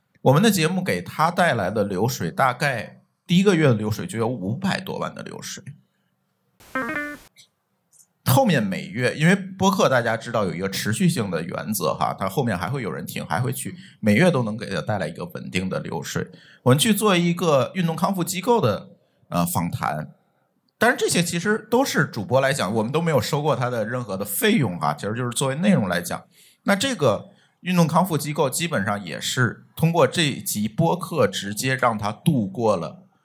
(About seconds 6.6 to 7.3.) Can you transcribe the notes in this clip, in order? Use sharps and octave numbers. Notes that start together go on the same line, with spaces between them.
C4
A#3
D#4
D4